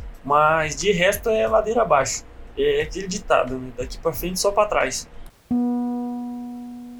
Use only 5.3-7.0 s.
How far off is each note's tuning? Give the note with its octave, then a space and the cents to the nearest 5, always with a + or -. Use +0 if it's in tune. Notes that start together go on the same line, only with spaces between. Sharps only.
B3 -25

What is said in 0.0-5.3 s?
mas de resto é ladeira abaixo. É aquele ditado, né? daqui pra frente só pra trás.